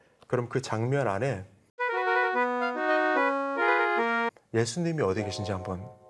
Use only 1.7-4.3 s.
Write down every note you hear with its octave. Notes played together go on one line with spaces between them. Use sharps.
B4
A#4
F#4 B4
A#4
B4
A#4
B3 B4
F5
D#4 F#4
D#5
C#4 B4
F4 G#4 A#4
B4
A#4
A#3 A#4